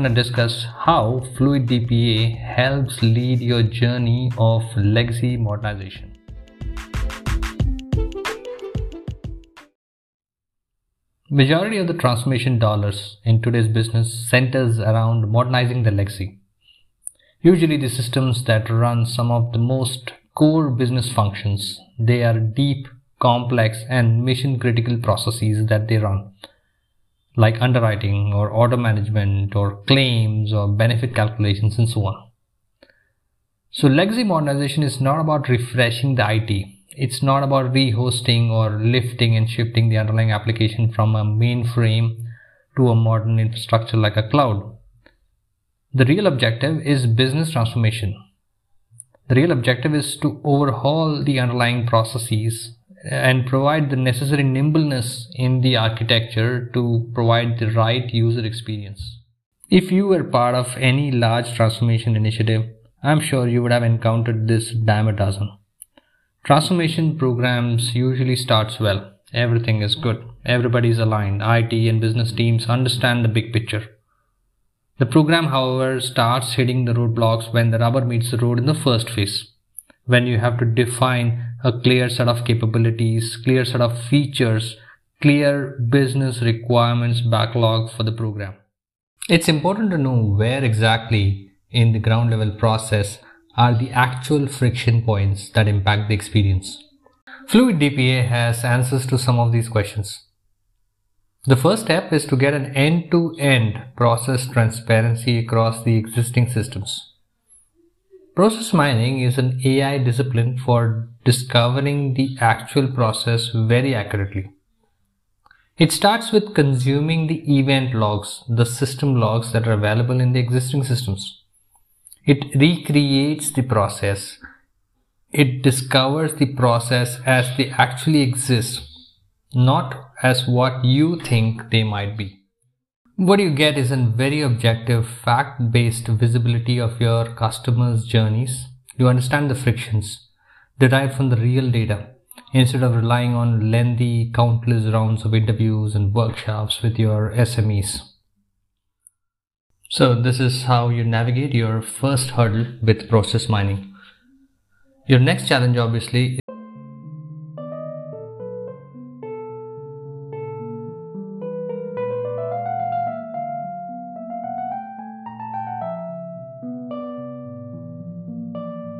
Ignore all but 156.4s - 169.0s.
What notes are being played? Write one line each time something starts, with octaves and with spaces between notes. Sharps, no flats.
A3 C5
C#3
D#3
D#3
B3 D5
D#5
D3
A#2 A4
F#3 B4
C#3 C5
B3
B2 A4
B2
C#3
C#3
A#2 A4
A#3
E3
G3
E3 B4
G#3 A#4
A#2 B4
C5
A#2 D5
E5
G#3 F5
F#5
E3 F5
F5
A#3 E5
D3 F5
F#3
B3
A#3 E5
F5
B2 F#5
F#5
A3 G5
A3 G#5
A#2 A#5
A5
A#2 G5
F#5
F3 E5
C#3
B2
B3
B3 D5
C3
A2
E3
F3
A#3
E3 D5
A2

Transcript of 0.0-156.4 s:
to discuss how Fluid DPA helps lead your journey of legacy modernization. Majority of the transformation dollars in today's business centers around modernizing the legacy. Usually the systems that run some of the most core business functions, they are deep complex and mission critical processes that they run, like underwriting or order management or claims or benefit calculations and so on. So legacy modernization is not about refreshing the IT. It's not about rehosting or lifting and shifting the underlying application from a mainframe to a modern infrastructure like a cloud. The real objective is business transformation. The real objective is to overhaul the underlying processes and provide the necessary nimbleness in the architecture to provide the right user experience. If you were part of any large transformation initiative, I'm sure you would have encountered this dime a dozen. Transformation programs usually starts well. Everything is good. Everybody is aligned. IT and business teams understand the big picture. The program, however, starts hitting the roadblocks when the rubber meets the road in the first phase when you have to define a clear set of capabilities, clear set of features, clear business requirements backlog for the program. It's important to know where exactly in the ground level process are the actual friction points that impact the experience. Fluid DPA has answers to some of these questions. The first step is to get an end to end process transparency across the existing systems. Process mining is an AI discipline for discovering the actual process very accurately. It starts with consuming the event logs, the system logs that are available in the existing systems. It recreates the process. It discovers the process as they actually exist, not as what you think they might be. What you get is a very objective, fact based visibility of your customers' journeys. You understand the frictions derived from the real data instead of relying on lengthy, countless rounds of interviews and workshops with your SMEs. So, this is how you navigate your first hurdle with process mining. Your next challenge, obviously,